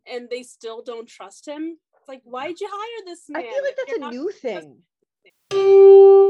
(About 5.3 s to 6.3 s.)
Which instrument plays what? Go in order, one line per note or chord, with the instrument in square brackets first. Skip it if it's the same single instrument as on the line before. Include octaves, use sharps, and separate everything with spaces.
[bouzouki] G4